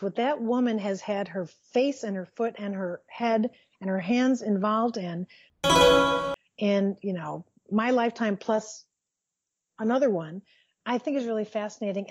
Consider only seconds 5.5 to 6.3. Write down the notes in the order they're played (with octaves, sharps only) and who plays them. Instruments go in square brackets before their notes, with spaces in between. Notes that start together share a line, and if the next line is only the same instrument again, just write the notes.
[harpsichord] C#4
E4
B4
C#4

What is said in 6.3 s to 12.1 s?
in, you know, my lifetime plus another one, I think is really fascinating.